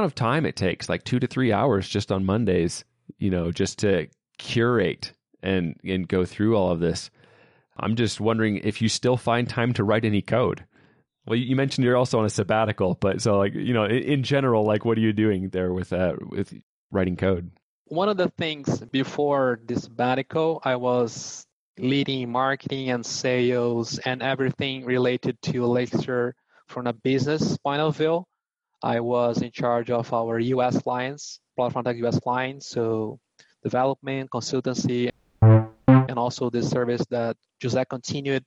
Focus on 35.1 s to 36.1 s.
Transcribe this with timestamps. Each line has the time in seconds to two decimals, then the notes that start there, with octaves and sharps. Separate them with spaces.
35.42 A2
35.88 C3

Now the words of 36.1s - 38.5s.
and also this service that Jose continued